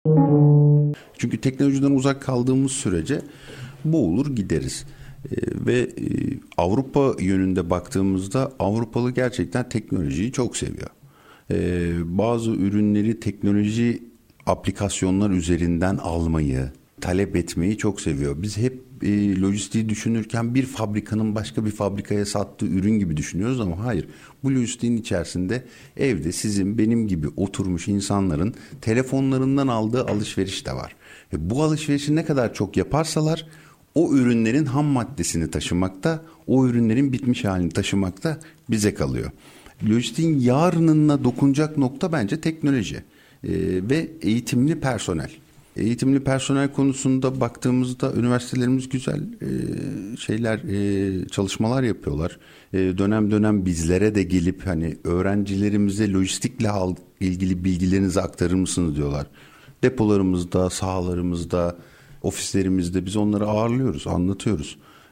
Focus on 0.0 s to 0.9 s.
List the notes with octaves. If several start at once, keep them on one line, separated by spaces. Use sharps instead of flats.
D#3
C#4
D3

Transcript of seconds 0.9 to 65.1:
Çünkü teknolojiden uzak kaldığımız sürece boğulur gideriz. Ee, ve e, Avrupa yönünde baktığımızda Avrupalı gerçekten teknolojiyi çok seviyor. Ee, bazı ürünleri teknoloji aplikasyonlar üzerinden almayı, talep etmeyi çok seviyor. Biz hep e, lojistiği düşünürken bir fabrikanın başka bir fabrikaya sattığı ürün gibi düşünüyoruz ama hayır. Bu lojistiğin içerisinde evde sizin benim gibi oturmuş insanların telefonlarından aldığı alışveriş de var. E, bu alışverişi ne kadar çok yaparsalar o ürünlerin ham maddesini taşımakta, o ürünlerin bitmiş halini taşımakta bize kalıyor. Lojistiğin yarınına dokunacak nokta bence teknoloji e, ve eğitimli personel. Eğitimli personel konusunda baktığımızda üniversitelerimiz güzel e, şeyler e, çalışmalar yapıyorlar. E, dönem dönem bizlere de gelip hani öğrencilerimize lojistikle ilgili bilgilerinizi aktarır mısınız diyorlar. Depolarımızda, sahalarımızda, ofislerimizde biz onları ağırlıyoruz, anlatıyoruz.